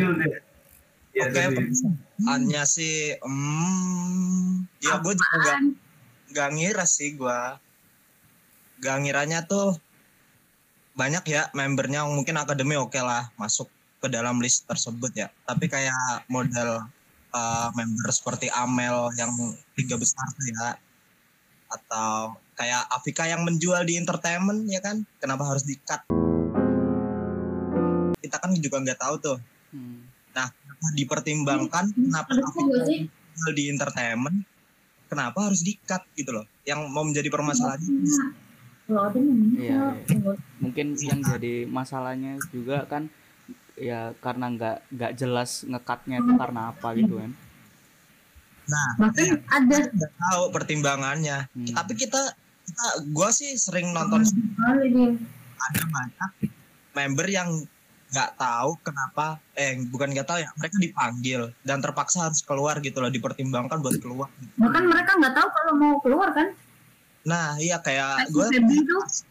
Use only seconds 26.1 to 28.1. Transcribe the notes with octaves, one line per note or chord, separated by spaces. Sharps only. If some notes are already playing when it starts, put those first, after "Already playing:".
Already playing: E2 A2 F3 A3
F2 B2 G#3 C4
F2
F3 B3 D4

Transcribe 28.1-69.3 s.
Kita kan juga nggak tahu tuh. Hmm. Nah, dipertimbangkan kenapa kok gak sih? Afika di entertainment, kenapa harus di cut gitu loh? Yang mau menjadi permasalahan Kalau ada nih. Iya, Mungkin yang jadi masalahnya juga kan ya karena nggak nggak jelas ngekatnya itu karena apa gitu kan. Nah, Bahkan ada nggak tahu pertimbangannya. Hmm. Tapi kita, kita gua sih sering nonton dia. ada banyak member yang nggak tahu kenapa eh bukan nggak tahu ya mereka dipanggil dan terpaksa harus keluar gitu loh dipertimbangkan buat keluar Bahkan mereka nggak tahu kalau mau keluar kan? nah iya kayak gue tuh.